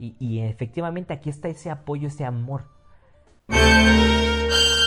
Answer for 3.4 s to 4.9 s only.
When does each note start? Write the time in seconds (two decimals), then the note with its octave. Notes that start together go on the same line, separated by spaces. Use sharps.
3.52 D2 C3 A3 A5 G6 C#7
3.86 A#4
4.50 F6 G6